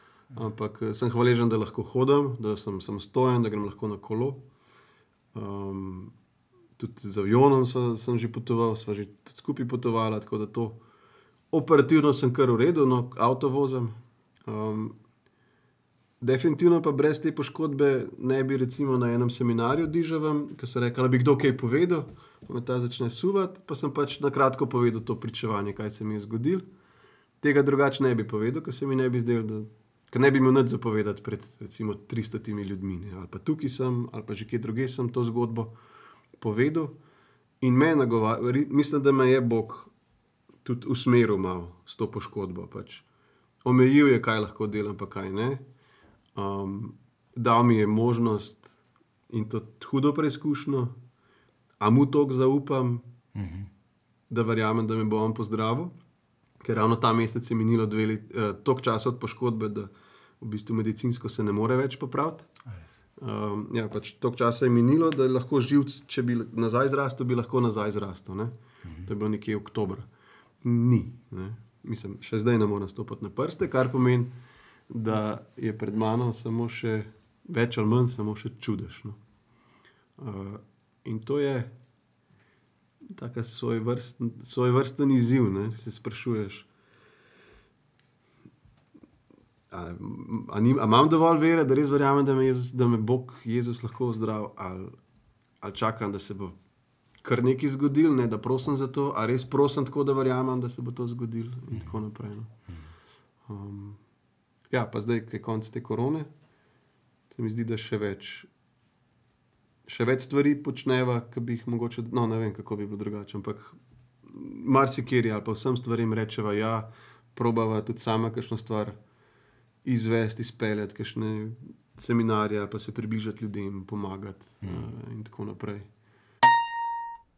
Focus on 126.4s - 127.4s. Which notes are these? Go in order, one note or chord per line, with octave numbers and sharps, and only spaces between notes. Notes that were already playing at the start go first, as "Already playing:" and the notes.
A#5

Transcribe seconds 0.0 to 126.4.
Ampak eh, sem hvaležen, da lahko hodim, da sem samostojen, da grem lahko na kolo. Um, tudi z avionom so, sem že potoval, sva že skupaj potovala, tako da to operativno sem kar v redu, no, avto vozim. Um, definitivno pa brez te poškodbe ne bi recimo na enem seminarju dižavam, ker so rekli, da bi kdo kaj povedal, pa me ta začne suvati, pa sem pač na kratko povedal to pričevanje, kaj se mi je zgodilo. Tega drugače ne bi povedal, ker se mi ne bi zdelo, da ker ne bi imel nič zapovedati pred recimo 300 ljudmi. Ne. Ali pa tukaj sem, ali pa že kje druge sem to zgodbo povedal. In me nagovarja, mislim, da me je Bog tudi usmeril malo s to poškodbo. Pač. Omejil je, kaj lahko delam, pa kaj ne. Um, dal mi je možnost in to hudo preizkušnjo, a mu toliko zaupam, uh -huh. da verjamem, da me bo on pozdravil. Ker ravno ta mesec je minilo leti, uh, toliko časa od poškodbe, da v bistvu medicinsko se ne more več popraviti. Um, ja, pač toliko časa je minilo, da je lahko živ, če bi nazaj zrastel, bi lahko nazaj zrastel. Ne? To je bilo nekje oktober. Ni. Ne? Mislim, še zdaj ne morem stopiti na prste, kar pomeni, da je pred mano samo še več ali manj, samo še čudež. No? Uh, in to je tako svoj, vrsten, svoj vrsten izziv, ne? se sprašuješ. A, a, nim, a imam dovolj vere, da res verjamem, da me, Jezus, da me Bog Jezus lahko zdravi, ali, ali čakam, da se bo kar nekaj zgodilo, ne, da prosim za to, ali res prosim tako, da verjamem, da se bo to zgodilo, in tako naprej. No. Um, ja, pa zdaj, ki je konec te korone, se mi zdi, da še več. Še več stvari počneva, ki bi jih mogoče, no, ne vem, kako bi bilo drugače, ampak marsikjer ali pa vsem stvarem rečeva, ja, probava tudi sama kakšno stvar izvesti, izpeljati, kakšne seminarije, pa se približati ljudem, pomagati mm. uh, in tako naprej.